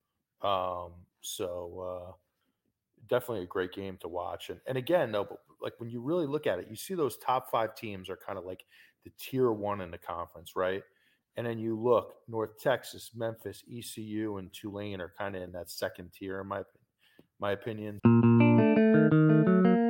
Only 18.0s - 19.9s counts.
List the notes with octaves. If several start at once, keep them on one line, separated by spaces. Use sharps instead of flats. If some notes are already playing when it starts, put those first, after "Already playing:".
A#2
A#2
D4
A3
A3
D#3
D#3
A3
F#3
A#3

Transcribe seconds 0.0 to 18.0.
Um, so uh, definitely a great game to watch. And and again, though, like when you really look at it, you see those top five teams are kind of like the tier one in the conference, right? And then you look, North Texas, Memphis, ECU, and Tulane are kind of in that second tier, in my my opinion.